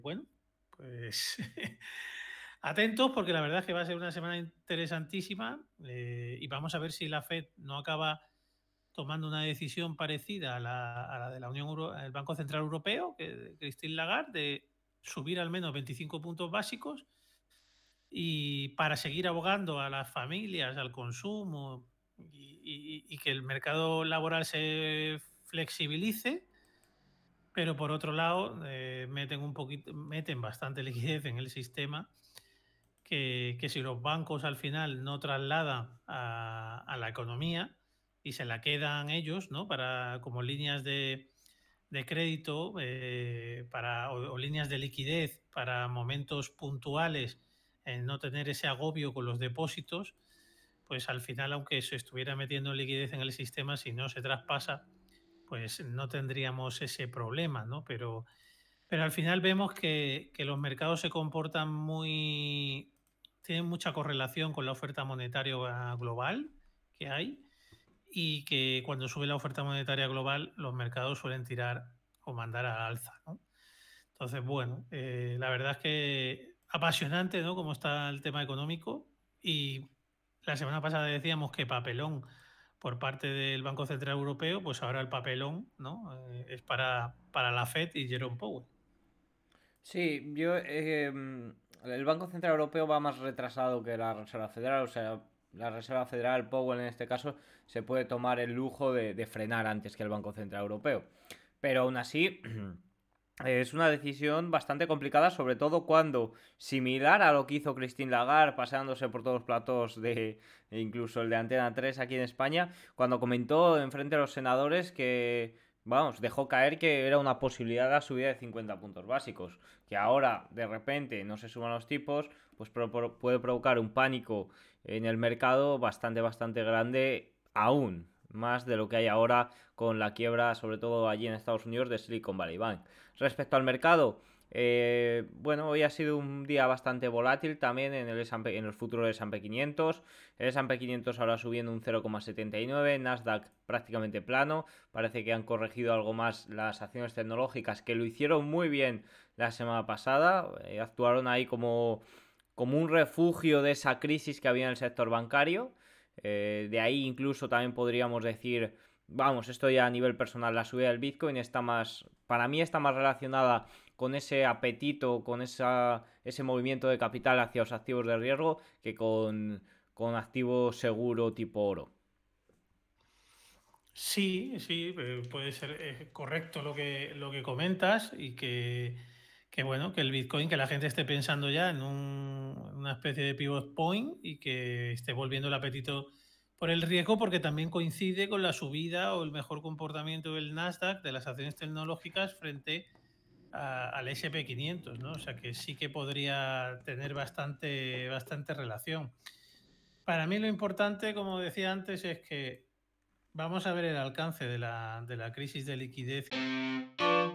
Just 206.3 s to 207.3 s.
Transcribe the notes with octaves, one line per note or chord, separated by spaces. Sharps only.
C3 C4
F3 D4 B4 F5 C#6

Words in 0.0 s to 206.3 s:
bueno, pues atentos porque la verdad es que va a ser una semana interesantísima eh, y vamos a ver si la Fed no acaba tomando una decisión parecida a la, de la Unión el Banco Central Europeo, que Christine Lagarde, de subir al menos 25 puntos básicos y para seguir abogando a las familias, al consumo, y, que el mercado laboral se flexibilice pero por otro lado eh, meten un poquito, meten bastante liquidez en el sistema que, si los bancos al final no trasladan a, la economía y se la quedan ellos, ¿no? Para como líneas de, crédito eh, para, o, líneas de liquidez para momentos puntuales, en no tener ese agobio con los depósitos, pues al final, aunque se estuviera metiendo liquidez en el sistema, si no se traspasa, pues no tendríamos ese problema, ¿no? Pero, pero al final vemos que, los mercados se comportan muy, tienen mucha correlación con la oferta monetaria global que hay y que cuando sube la oferta monetaria global los mercados suelen tirar o mandar al alza, ¿no? Entonces, bueno, eh, la verdad es que apasionante, ¿no? Como está el tema económico y la semana pasada decíamos que papelón por parte del Banco Central Europeo, pues ahora el papelón ¿no? Eh, es para, para la Fed y Jerome Powell. Sí, yo eh, el Banco Central Europeo va más retrasado que la Reserva Federal, o sea, la Reserva Federal, Powell en este caso, se puede tomar el lujo de frenar antes que el Banco Central Europeo. Pero aún así, Es una decisión bastante complicada, sobre todo cuando, similar a lo que hizo Christine Lagarde, paseándose por todos los platos de incluso el de Antena 3 aquí en España, cuando comentó en frente a los senadores que, vamos, dejó caer que era una posibilidad de subida de 50 puntos básicos, que ahora de repente no se suman los tipos, pues puede provocar un pánico en el mercado bastante, bastante grande aún más de lo que hay ahora con la quiebra, sobre todo allí en Estados Unidos, de Silicon Valley Bank. Respecto al mercado, eh, bueno, hoy ha sido un día bastante volátil también en el, en el futuro del S&P 500. El S&P 500 ahora subiendo un 0,79, Nasdaq prácticamente plano. Parece que han corregido algo más las acciones tecnológicas que lo hicieron muy bien la semana pasada. Eh, actuaron ahí como, como un refugio de esa crisis que había en el sector bancario. Eh, de ahí incluso también podríamos decir, vamos, esto ya a nivel personal, la subida del Bitcoin está más, para mí está más relacionada con ese apetito, con esa, ese movimiento de capital hacia los activos de riesgo que con, con activo seguro tipo oro. Sí, sí, eh, puede ser eh, correcto lo que, lo que comentas y que que bueno, que el Bitcoin, que la gente esté pensando ya en una especie de pivot point y que esté volviendo el apetito por el riesgo, porque también coincide con la subida o el mejor comportamiento del Nasdaq de las acciones tecnológicas frente al SP500, ¿no? O sea que sí que podría tener bastante, bastante relación. Para mí lo importante, como decía antes, es que vamos a ver el alcance de la, de la crisis de liquidez